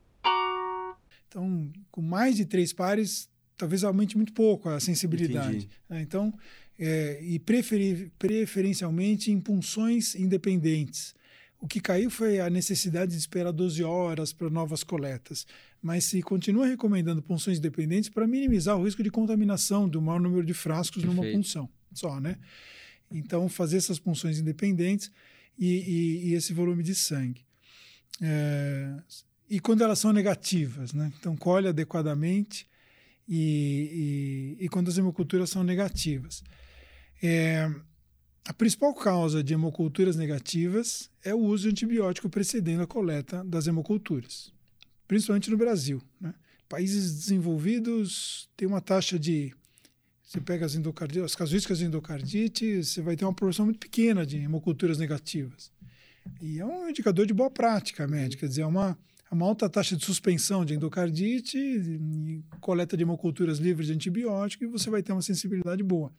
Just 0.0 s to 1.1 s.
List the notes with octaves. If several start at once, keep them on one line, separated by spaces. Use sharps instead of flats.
F#4 A#5 D6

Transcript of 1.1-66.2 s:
Então, com mais de três pares, talvez aumente muito pouco a sensibilidade. Né? Então, é, e preferi, preferencialmente em punções independentes. O que caiu foi a necessidade de esperar 12 horas para novas coletas, mas se continua recomendando punções dependentes para minimizar o risco de contaminação do maior número de frascos Perfeito. numa punção só, né? Então, fazer essas punções independentes e, e, e esse volume de sangue. É, e quando elas são negativas, né? Então, colhe adequadamente e, e, e quando as hemoculturas são negativas. É, a principal causa de hemoculturas negativas é o uso de antibiótico precedendo a coleta das hemoculturas, principalmente no Brasil. Né? Países desenvolvidos têm uma taxa de. Você pega as, as casuísticas de endocardite, você vai ter uma proporção muito pequena de hemoculturas negativas. E é um indicador de boa prática médica, quer dizer, é uma, uma alta taxa de suspensão de endocardite, coleta de hemoculturas livres de antibiótico, e você vai ter uma sensibilidade boa.